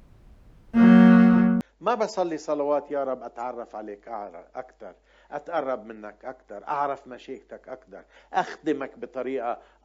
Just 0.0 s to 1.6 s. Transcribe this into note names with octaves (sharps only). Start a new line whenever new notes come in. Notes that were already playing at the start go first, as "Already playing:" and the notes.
F#3 A#3